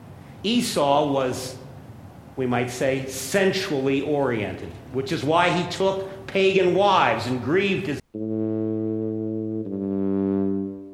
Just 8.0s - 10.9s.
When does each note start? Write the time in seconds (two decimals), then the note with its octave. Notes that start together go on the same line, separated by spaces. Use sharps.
8.15 A2
9.65 G2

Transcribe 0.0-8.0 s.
Esau was we might say, sensually oriented, which is why he took pagan wives and grieved his